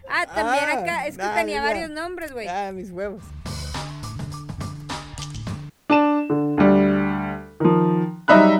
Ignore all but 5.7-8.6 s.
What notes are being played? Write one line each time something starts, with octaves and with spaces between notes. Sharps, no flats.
D4 A5 E7
D3
D2 G3
D#3 F3
F#3 G3 D#4 E5 B5 F#6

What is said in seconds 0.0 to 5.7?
ah, también Ah, acá. Es que ah, tenía varios nombres, güey. Ah, mis huevos.